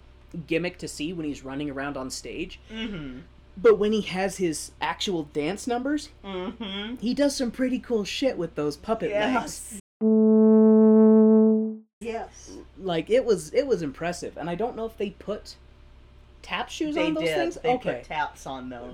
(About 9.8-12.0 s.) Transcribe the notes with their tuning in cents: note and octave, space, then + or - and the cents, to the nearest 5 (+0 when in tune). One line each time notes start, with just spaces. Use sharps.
A3 -10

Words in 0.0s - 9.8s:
gimmick to see when he's running around on stage. mm-hmm. But when he has his actual dance numbers, Mm-hmm. he does some pretty cool shit with those puppet legs Yes.